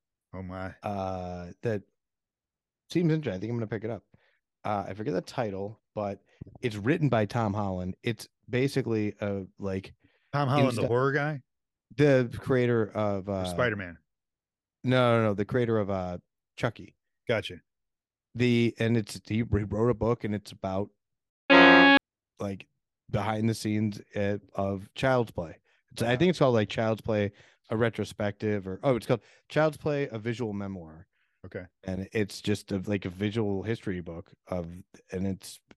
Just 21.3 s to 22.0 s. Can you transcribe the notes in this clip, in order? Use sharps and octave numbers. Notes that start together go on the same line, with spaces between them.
F#2 F3 C#4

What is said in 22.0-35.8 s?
like behind the scenes uh, of Child's Play. Wow. I think it's called like Child's Play, a retrospective, or oh, it's called Child's Play, a visual memoir. Okay, and it's just a, like a visual history book of, and it's